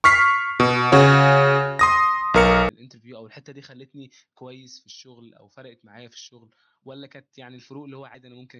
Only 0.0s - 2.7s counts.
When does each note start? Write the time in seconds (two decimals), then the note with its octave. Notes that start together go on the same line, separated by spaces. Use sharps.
0.04 C#6 F6 B6 C7
0.60 B2
0.92 C#3 F#4 C#5
1.79 C6 D#6 A#6
2.34 B1 A#4 C#7